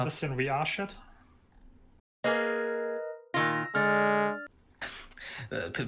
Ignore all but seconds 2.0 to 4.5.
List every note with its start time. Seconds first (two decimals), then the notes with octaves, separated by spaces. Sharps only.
2.24 A#3 G#4 A#4 B4 D#5
3.34 A#2 D#3 F4 E6 A#6
3.75 D3 G#3 F6 A6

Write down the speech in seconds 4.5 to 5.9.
Äh,